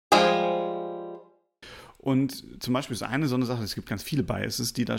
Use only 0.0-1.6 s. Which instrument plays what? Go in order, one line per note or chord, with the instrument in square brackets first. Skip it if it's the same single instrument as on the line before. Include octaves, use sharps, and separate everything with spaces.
[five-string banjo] F3 G3 G#3 G#4 C5